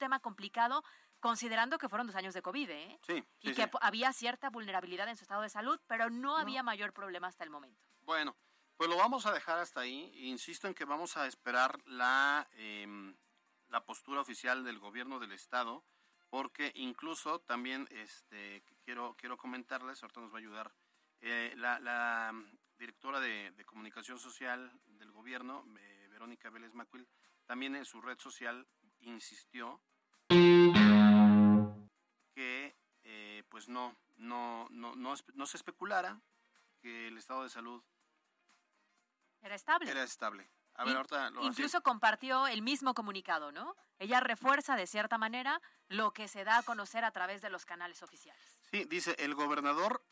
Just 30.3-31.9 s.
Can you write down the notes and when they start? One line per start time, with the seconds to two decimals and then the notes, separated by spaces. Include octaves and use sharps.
30.31 F3
30.75 G#2